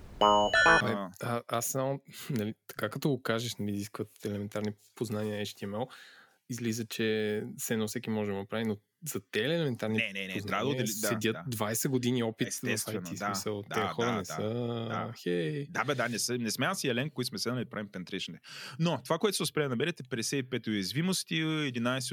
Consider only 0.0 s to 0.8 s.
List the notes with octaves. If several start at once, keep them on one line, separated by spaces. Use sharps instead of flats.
G#2 F#7
E5 F6 F#6 A6
E3 A3 D#7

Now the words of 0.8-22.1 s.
Абе, а, аз само, нали, така като го кажеш, нали, изискват елементарни познания на HTML, излиза, че все едно всеки може да го прави, но за те елементарни не, не, не, трябва да, седят да, 20 години опит Естествено, в IT да, смисъл. Да, те да, хора да, не са... Да, хей. да, бе, да, не, са, не сме аз и Елен, които сме седнали да правим penetration. Но това, което се успее да наберете, 55 уязвимости, 11